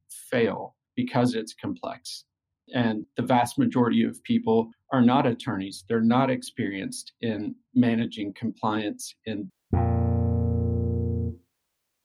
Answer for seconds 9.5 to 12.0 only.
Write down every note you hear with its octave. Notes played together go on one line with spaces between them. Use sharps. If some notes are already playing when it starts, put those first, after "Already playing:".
F2 A#2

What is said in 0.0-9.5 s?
fail because it's complex. And the vast majority of people are not attorneys. They're not experienced in managing compliance in